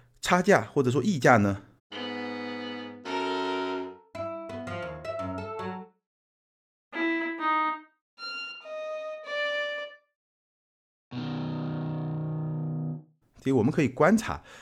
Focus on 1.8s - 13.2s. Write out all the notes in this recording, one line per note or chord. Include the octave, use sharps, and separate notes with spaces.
G#2 B3
F#2 A4 A#4
E4
B3
F3
D#2
E5
F#2
A4
F#3
E4
D#4
F6
D#5
D5
B2 D#3